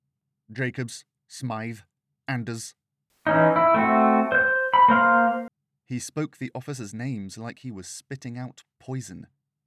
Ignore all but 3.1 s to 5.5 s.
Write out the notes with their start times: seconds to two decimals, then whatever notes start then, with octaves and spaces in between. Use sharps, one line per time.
3.27 E3 C#4 D#4
3.56 E4
3.74 A3 C4 F#4
4.32 C5 G6
4.74 B5
4.88 A#3 C5 F5 C6